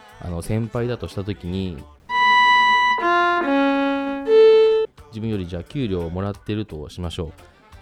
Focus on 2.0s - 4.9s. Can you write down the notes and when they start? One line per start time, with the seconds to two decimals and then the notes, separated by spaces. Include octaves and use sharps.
2.12 B5
3.02 F4
3.44 C#4
4.28 A4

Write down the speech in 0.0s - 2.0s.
あの先輩だとしたときに、